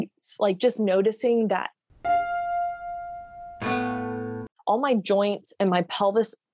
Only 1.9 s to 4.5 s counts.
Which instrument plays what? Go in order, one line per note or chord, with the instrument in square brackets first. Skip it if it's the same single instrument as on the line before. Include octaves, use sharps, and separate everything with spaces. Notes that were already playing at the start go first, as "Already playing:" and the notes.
[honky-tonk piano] F5
[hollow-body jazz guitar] A2 A3 B3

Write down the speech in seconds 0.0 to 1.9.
like just noticing that